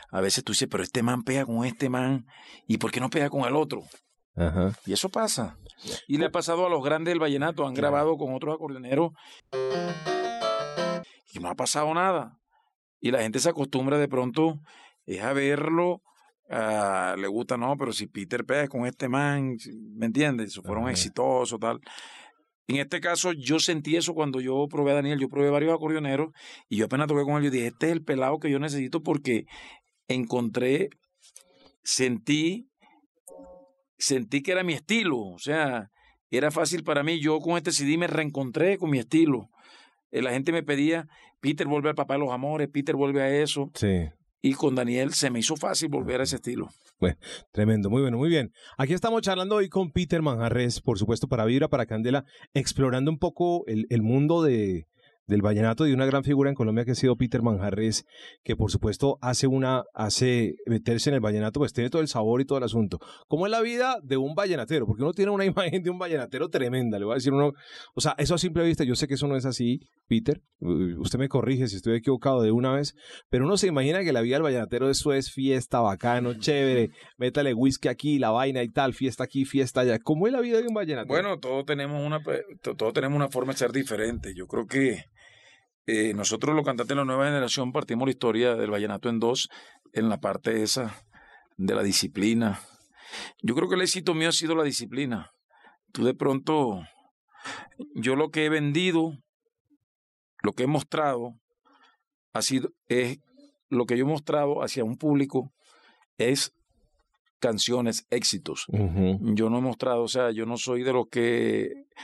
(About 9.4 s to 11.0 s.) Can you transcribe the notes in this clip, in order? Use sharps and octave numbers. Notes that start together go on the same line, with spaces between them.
C3
F3 G#3
D#3
F#3 A#3 D#4
A#3
C#4 E4 A4 D5
D3
F3 G#3 C4 E4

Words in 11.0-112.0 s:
y no ha pasado nada. Y la gente se acostumbra de pronto es a verlo, le gusta, no, pero si Peter pega con este man, ¿me entiendes? Fueron Ajá. exitosos, tal. En este caso, yo sentí eso cuando yo probé a Daniel, yo probé varios acordeoneros y yo apenas toqué con él, yo dije, este es el pelado que yo necesito porque encontré, sentí, sentí que era mi estilo, o sea, era fácil para mí, yo con este CD me reencontré con mi estilo. Eh, La gente me pedía, Peter vuelve al papá de los amores, Peter vuelve a eso, Sí. y con Daniel se me hizo fácil volver a ese estilo. Tremendo, muy bueno, muy bien. Aquí estamos charlando hoy con Peter Manjarres, por supuesto, para Vibra, para Candela, explorando un poco el, el mundo de, del vallenato y una gran figura en Colombia que ha sido Peter Manjarres, que por supuesto hace una, hace meterse en el vallenato, pues tiene todo el sabor y todo el asunto. ¿Cómo es la vida de un vallenatero? Porque uno tiene una imagen de un vallenatero tremenda, le voy a decir uno, o sea, eso a simple vista, yo sé que eso no es así, Peter, usted me corrige si estoy equivocado de una vez, pero uno se imagina que la vida del vallenatero eso es fiesta, bacano, chévere, métale whisky aquí, la vaina y tal, fiesta aquí, fiesta allá. ¿Cómo es la vida de un vallenatero? Bueno, todos tenemos una, todos tenemos una forma de ser diferente. Yo creo que eh, nosotros los cantantes de la nueva generación partimos la historia del vallenato en dos, en la parte esa de la disciplina. Yo creo que el éxito mío ha sido la disciplina. Tú de pronto, yo lo que he vendido, lo que he mostrado, ha sido, es lo que yo he mostrado hacia un público es canciones, éxitos. Yo no he mostrado, o sea, yo no soy de los que